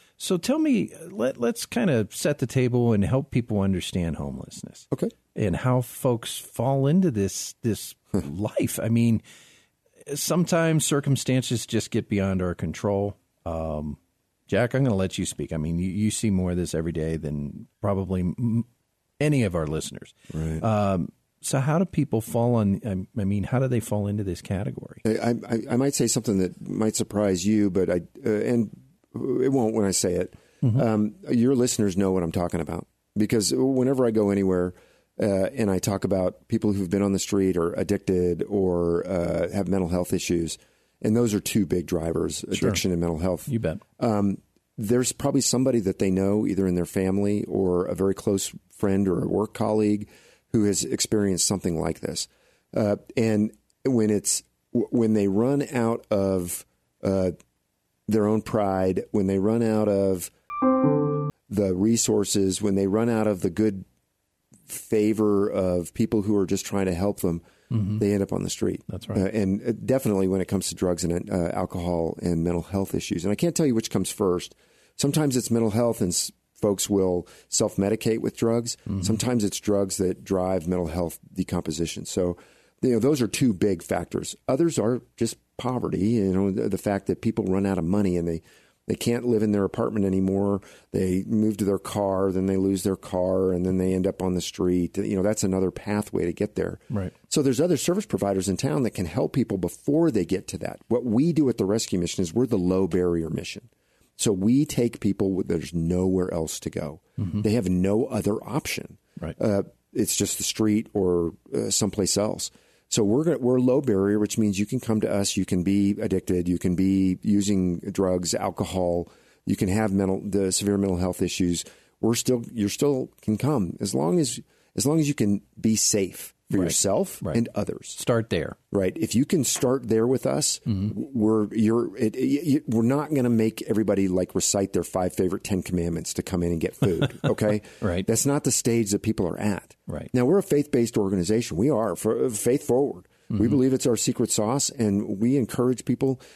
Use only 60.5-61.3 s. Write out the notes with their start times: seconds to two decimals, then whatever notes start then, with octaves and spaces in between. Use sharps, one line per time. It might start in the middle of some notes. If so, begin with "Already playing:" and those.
Already playing: D6
60.62 C4
60.83 D3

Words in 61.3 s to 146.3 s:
the resources, when they run out of the good favor of people who are just trying to help them, Mhm. they end up on the street. That's right. Uh, and uh, definitely when it comes to drugs and uh, alcohol and mental health issues. And I can't tell you which comes first. Sometimes it's mental health and s- folks will self medicate with drugs. Mm-hmm. Sometimes it's drugs that drive mental health decomposition. So, you know, those are two big factors. Others are just poverty, you know, the, the fact that people run out of money and they, they can't live in their apartment anymore. They move to their car, then they lose their car, and then they end up on the street. You know, that's another pathway to get there. Right. So there's other service providers in town that can help people before they get to that. What we do at the rescue mission is we're the low barrier mission. So we take people where there's nowhere else to go. Mhm. They have no other option. Right. Uh, it's just the street or uh, someplace else. So we're gonna, we're low barrier, which means you can come to us. You can be addicted. You can be using drugs, alcohol. You can have mental the severe mental health issues. We're still you're still can come as long as as long as you can be safe for Right. yourself Right. and others. Start there. Right. If you can start there with us, we're you're it, it, we're not going to make everybody like recite their five favorite Ten Commandments to come in and get food. Okay. Right. That's not the stage that people are at. Right. Now we're a faith based organization. We are for faith forward. We Mhm. believe it's our secret sauce, and we encourage people